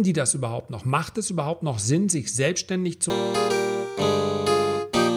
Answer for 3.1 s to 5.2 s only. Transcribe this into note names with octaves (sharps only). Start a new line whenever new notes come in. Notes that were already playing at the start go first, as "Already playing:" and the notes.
Already playing: A#2 G3 A#3
F4 G#4
G4 A#4
G2 D3 G#3
F4 G#4
A#2 F3 A#3 D#4 G4